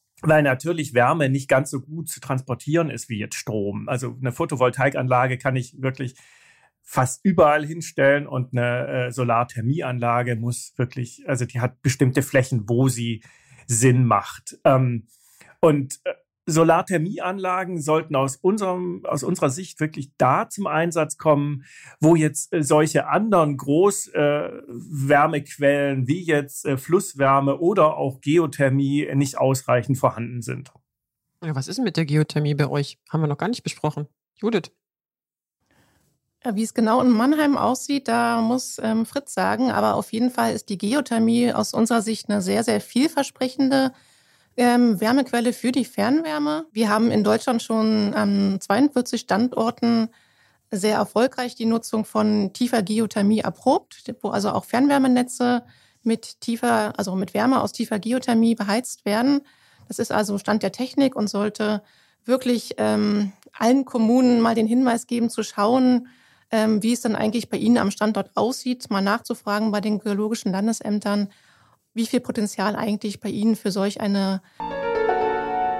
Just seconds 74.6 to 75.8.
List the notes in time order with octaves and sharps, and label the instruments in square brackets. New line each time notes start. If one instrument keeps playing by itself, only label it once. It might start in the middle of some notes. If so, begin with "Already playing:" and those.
Already playing: [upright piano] F3 A#3 A5 A#5
C#5
A#4
A4
F#4
A4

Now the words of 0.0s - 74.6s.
weil natürlich Wärme nicht ganz so gut zu transportieren ist wie jetzt Strom. Also eine Photovoltaikanlage kann ich wirklich fast überall hinstellen und eine äh, Solarthermieanlage muss wirklich, also die hat bestimmte Flächen, wo sie Sinn macht. Ähm, und äh, Solarthermieanlagen sollten aus unserem, aus unserer Sicht wirklich da zum Einsatz kommen, wo jetzt äh, solche anderen Großwärmequellen äh, wie jetzt äh, Flusswärme oder auch Geothermie nicht ausreichend vorhanden sind. Ja, was ist denn mit der Geothermie bei euch? Haben wir noch gar nicht besprochen. Judith. Ja, wie es genau in Mannheim aussieht, da muss ähm, Fritz sagen, aber auf jeden Fall ist die Geothermie aus unserer Sicht eine sehr, sehr vielversprechende ähm, Wärmequelle für die Fernwärme. Wir haben in Deutschland schon an 42 Standorten sehr erfolgreich die Nutzung von tiefer Geothermie erprobt, wo also auch Fernwärmenetze mit tiefer, also mit Wärme aus tiefer Geothermie beheizt werden. Das ist also Stand der Technik und sollte wirklich ähm, allen Kommunen mal den Hinweis geben, zu schauen, ähm, wie es dann eigentlich bei Ihnen am Standort aussieht, mal nachzufragen bei den geologischen Landesämtern, wie viel Potenzial eigentlich bei Ihnen für solch eine